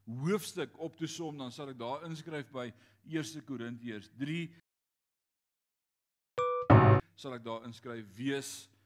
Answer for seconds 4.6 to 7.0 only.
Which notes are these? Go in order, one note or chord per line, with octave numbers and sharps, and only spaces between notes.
B4 D6
A1 G#2 C3 F#4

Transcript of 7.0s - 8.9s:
sal ek daar inskryf wees